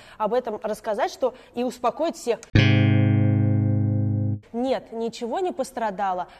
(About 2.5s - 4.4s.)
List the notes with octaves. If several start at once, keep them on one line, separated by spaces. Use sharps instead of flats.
G#2 C3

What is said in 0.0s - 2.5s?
об этом рассказать, что и успокоить всех.